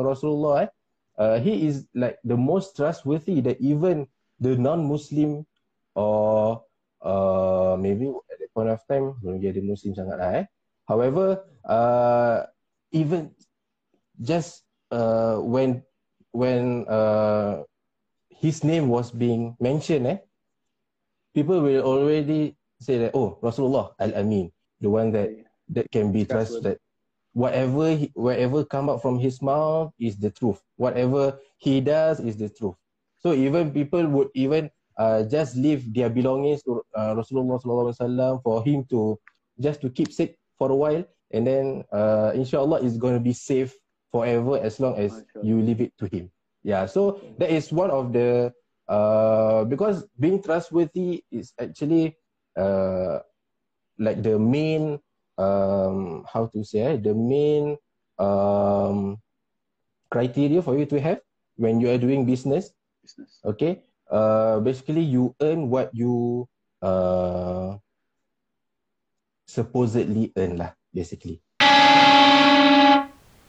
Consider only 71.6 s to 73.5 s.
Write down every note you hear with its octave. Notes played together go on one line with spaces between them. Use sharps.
C#4 D4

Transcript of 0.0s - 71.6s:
Rasulullah, eh, uh, he is like the most trustworthy that even the non-Muslim or uh, maybe at that point of time belum jadi Muslim sangat lah eh. However, uh, even just uh, when when uh, his name was being mentioned, eh, people will already say that oh Rasulullah Al Amin, the one that that can be trusted whatever he, whatever come out from his mouth is the truth. Whatever he does is the truth. So even people would even uh, just leave their belongings to uh, Rasulullah sallallahu alaihi wasallam for him to just to keep safe for a while, and then uh, inshallah is going to be safe forever as long as you leave it to him. Yeah. So that is one of the uh, because being trustworthy is actually uh, like the main um, how to say eh, the main um, criteria for you to have when you are doing business. Business. Okay. Uh, basically, you earn what you uh, supposedly earn lah. Basically,